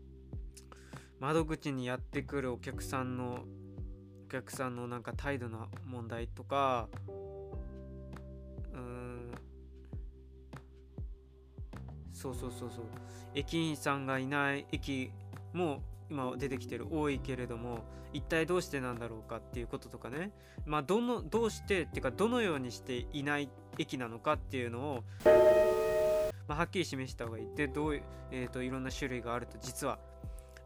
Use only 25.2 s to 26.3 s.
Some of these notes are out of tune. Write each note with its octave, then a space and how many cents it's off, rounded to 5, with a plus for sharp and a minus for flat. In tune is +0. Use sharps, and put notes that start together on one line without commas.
F#4 +0 A4 +0 D#5 +0